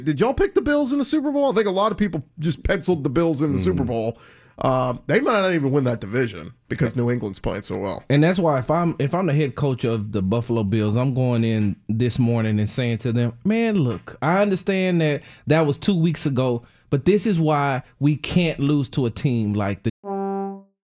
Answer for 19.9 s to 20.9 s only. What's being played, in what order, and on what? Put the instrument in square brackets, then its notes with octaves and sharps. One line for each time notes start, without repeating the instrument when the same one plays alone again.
[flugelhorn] G3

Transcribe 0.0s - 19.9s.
Did y'all pick the Bills in the Super Bowl? I think a lot of people just penciled the Bills in the mm-hmm. Super Bowl. Um, they might not even win that division because New England's playing so well. And that's why if I'm if I'm the head coach of the Buffalo Bills, I'm going in this morning and saying to them, "Man, look, I understand that that was 2 weeks ago, but this is why we can't lose to a team like the